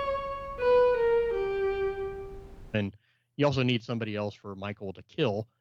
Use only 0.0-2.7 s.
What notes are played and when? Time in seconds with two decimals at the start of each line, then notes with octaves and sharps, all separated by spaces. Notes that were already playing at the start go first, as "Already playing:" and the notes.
Already playing: C#5
0.60 B4
0.97 A#4
1.34 G4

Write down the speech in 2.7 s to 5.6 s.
And you also need somebody else for Michael to kill.